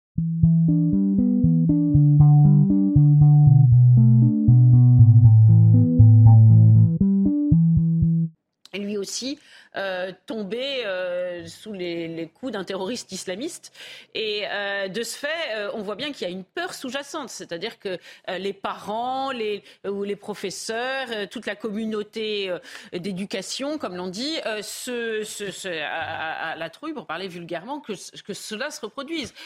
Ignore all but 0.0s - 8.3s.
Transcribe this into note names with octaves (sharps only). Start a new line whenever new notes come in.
E3
E3
D4
G3
B3
E3
D4
D3
D3
G3
D4
D3
D3
B2
B2
A3
D4
B2
B2
A2
A2
E3
B3
A2
A2
E3
E3
G3
D4
E3
E3
E3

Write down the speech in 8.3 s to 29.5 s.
Lui aussi euh, tombé euh, sous les, coups d'un terroriste islamiste. Et euh, de ce fait, on voit bien qu'il y a une peur sous-jacente, c'est-à-dire que les parents, les, ou les professeurs, toute la communauté d'éducation, comme l'on dit, se, à, la trouille, pour parler vulgairement, que, cela se reproduise,